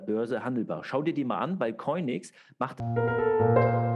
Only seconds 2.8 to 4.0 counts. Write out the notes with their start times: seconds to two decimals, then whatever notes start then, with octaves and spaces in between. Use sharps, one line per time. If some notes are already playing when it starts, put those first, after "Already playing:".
Already playing: A#2
2.96 B3 A#4
3.08 A#4
3.18 A4
3.39 A#2 A#4
3.56 C5
3.61 B4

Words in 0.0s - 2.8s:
Börse handelbar. Schau dir die mal an, weil Coinix macht